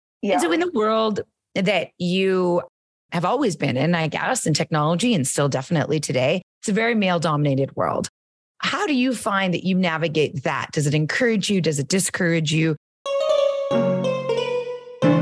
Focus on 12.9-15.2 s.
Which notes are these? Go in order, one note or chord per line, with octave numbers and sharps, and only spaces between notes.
C#5
D#5
D5
C#5
C#3 F#3 A#3 C#5
C5
A#4
B4
C#3 E3 A3 D4 C5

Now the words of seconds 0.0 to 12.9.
Yeah. And so, in the world that you have always been in, I guess, in technology and still definitely today, it's a very male dominated world. How do you find that you navigate that? Does it encourage you? Does it discourage you?